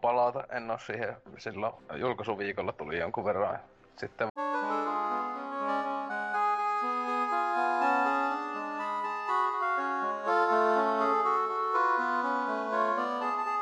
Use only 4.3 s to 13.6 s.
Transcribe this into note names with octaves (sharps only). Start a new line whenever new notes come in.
D4 C#5
B4
G#3
A4
F4 G#4
B3
C#4
C#5
G#3
D5
C#4
G#3 F#5
G#4 G#5
G#4
B3
G#4
F4
B3
C#4 A5
G#4
D4
G#3
G#4 B5
G#4 A5
F#4 B5
F#4
F5
C#4 C#5
G#3
F4 A4
A3
C#4
G#4
F#4 A4
F#4
F4 B4
B3
C#4
A3
F4 C#5
B3 D5
G#4 A5
A5
G#4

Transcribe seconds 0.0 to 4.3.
palata. En ole siihen silloin julkaisuviikolla tuli jonkun verran. Sitten